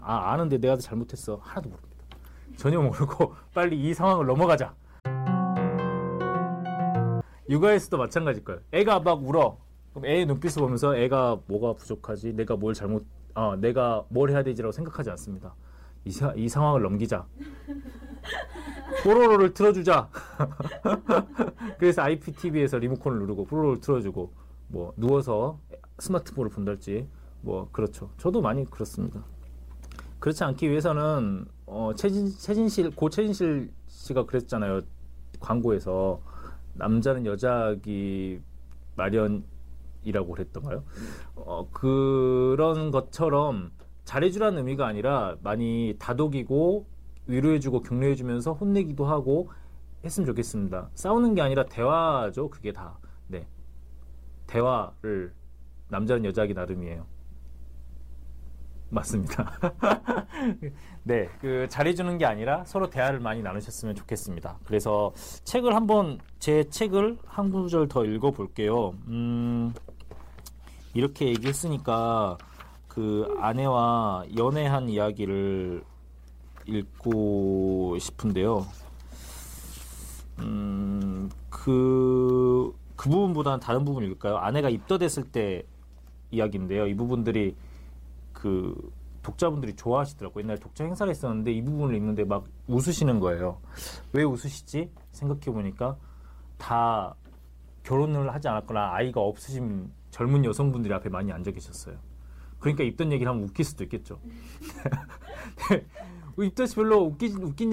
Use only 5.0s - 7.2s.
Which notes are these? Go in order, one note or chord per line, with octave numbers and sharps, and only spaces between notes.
C3
F#3
F1
C5
F#4
F3
F#5
F3
A#2